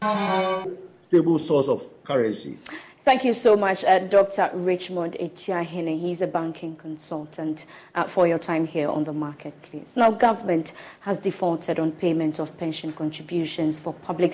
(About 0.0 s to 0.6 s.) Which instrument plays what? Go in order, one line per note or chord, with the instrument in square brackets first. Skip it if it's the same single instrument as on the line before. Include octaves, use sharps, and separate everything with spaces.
[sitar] G#3
G3
F#3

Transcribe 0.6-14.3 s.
mm. stable source of currency. Thank you so much, uh, Dr. Richmond Atuahene. He's a banking consultant uh, for your time here on the marketplace. Now, government has defaulted on payment of pension contributions for public